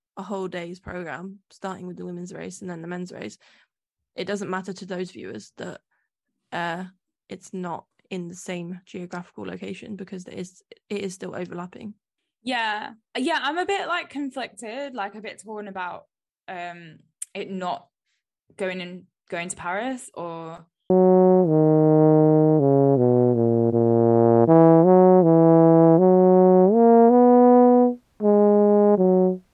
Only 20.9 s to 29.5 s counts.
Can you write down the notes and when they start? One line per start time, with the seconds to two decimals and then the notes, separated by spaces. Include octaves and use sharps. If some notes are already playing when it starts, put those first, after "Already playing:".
Already playing: F#3
21.47 D#3
22.60 C#3
22.97 B2
23.35 A#2
23.72 A#2
24.47 E3
24.85 F#3
25.22 E3
25.98 F#3
26.73 A#3
27.10 B3
28.23 G#3
28.98 F#3